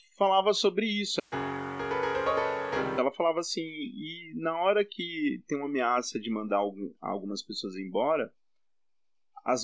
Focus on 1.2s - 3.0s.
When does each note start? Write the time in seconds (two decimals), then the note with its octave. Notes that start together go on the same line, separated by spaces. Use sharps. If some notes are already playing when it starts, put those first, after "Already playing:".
1.32 F#1 F#2 C#3 F#3 G#4
1.79 G#4 A#4
1.91 A4 B4
2.03 G#4 A#4
2.15 A#4 C5
2.26 C#5 D#5
2.37 A4 B4
2.72 C#2 C3 D#3 G3 G#4 A#4